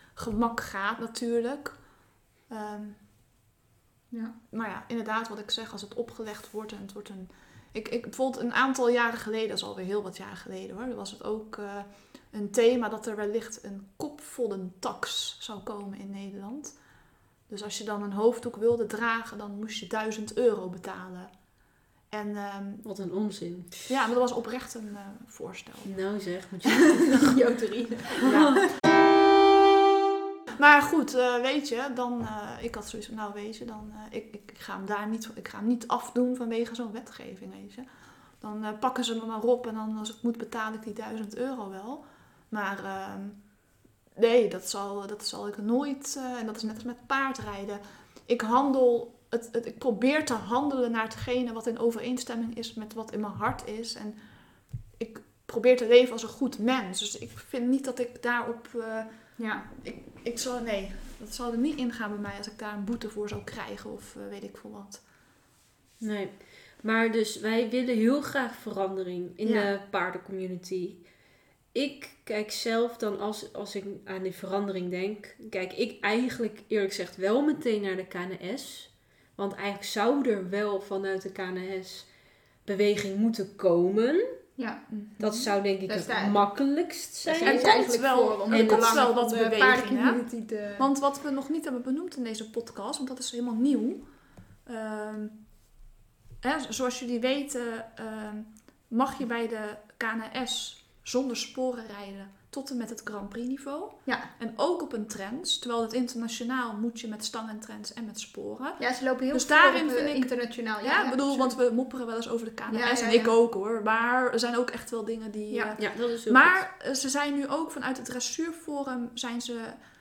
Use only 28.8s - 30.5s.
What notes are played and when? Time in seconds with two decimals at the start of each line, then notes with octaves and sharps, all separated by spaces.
28.84 D#4 E4 G4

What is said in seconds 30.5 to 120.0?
Maar goed, eh, weet je, dan, ik had zoiets van, nou weet je, dan, ik, ik, ik ga hem daar niet, ik ga hem niet afdoen vanwege zo'n wetgeving, weet je. Dan eh, pakken ze me maar op en dan als ik moet betaal ik die 1000 euro wel. Maar ehm, nee, dat zal, dat zal ik nooit, eh, en dat is net als met paardrijden. Ik handel, het, het, ik probeer te handelen naar hetgene wat in overeenstemming is met wat in mijn hart is. En ik probeer te leven als een goed mens. Dus ik vind niet dat ik daarop... eh, Ja. ik, ik zal, nee, dat zal er niet ingaan bij mij als ik daar een boete voor zou krijgen of weet ik veel wat. Nee, maar dus wij willen heel graag verandering in Ja. de paardencommunity. Ik kijk zelf dan als, als ik aan die verandering denk, kijk ik eigenlijk eerlijk gezegd wel meteen naar de KNS. Want eigenlijk zou er wel vanuit de KNS beweging moeten komen. ja. Dat zou denk ik het makkelijkst zijn. Er ze komt eigenlijk wel- voor om er de komt wel wat de beweging, paardencommunity te... Want wat we nog niet hebben benoemd in deze podcast, want dat is helemaal nieuw. ehm, hè, zoals jullie weten, ehm, mag je bij de KNS zonder sporen rijden tot en met het Grand Prix niveau. Ja. En ook op een trends. Terwijl het internationaal moet je met stang en trends en met sporen. Ja, ze lopen heel Dus veel daarin op, eh, vind ik- internationaal. Ja, ik bedoel, want we mopperen wel eens over de KNRS. Ja, ja, En ik ja. ook hoor. Maar er zijn ook echt wel dingen die... Ja. eh, Ja, dat is heel goed. maar eh, ze zijn nu ook vanuit het dressuurforum zijn ze